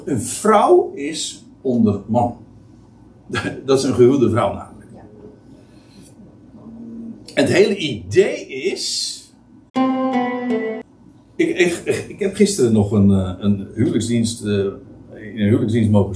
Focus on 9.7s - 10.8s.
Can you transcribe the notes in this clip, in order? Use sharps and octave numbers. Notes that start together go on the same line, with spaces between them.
C4
B3
A3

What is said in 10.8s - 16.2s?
Ik, ik, ik heb gisteren nog een, eh, een huwelijksdienst. in een huwelijksdienst mogen